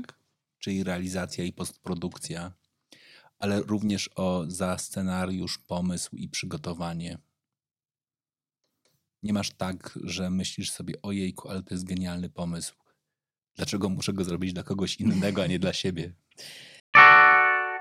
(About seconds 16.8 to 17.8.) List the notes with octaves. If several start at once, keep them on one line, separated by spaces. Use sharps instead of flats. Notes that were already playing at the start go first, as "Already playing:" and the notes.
F#4 A4 D5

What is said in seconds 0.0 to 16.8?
tak? czyli realizacja i postprodukcja, ale również o, za scenariusz, pomysł i przygotowanie. Nie masz tak, że myślisz sobie, ojejku, ale to jest genialny pomysł. Dlaczego muszę go zrobić dla kogoś innego, a nie dla siebie?